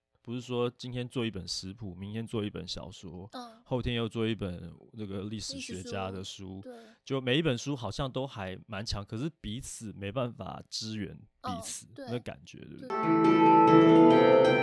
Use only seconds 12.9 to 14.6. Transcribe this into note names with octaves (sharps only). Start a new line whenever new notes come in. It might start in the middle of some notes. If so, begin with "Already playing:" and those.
Already playing: A3 G4 A4
E3
G3 A4
G3
E3 A4
A4
B3
F5
C3 G5
C3
G5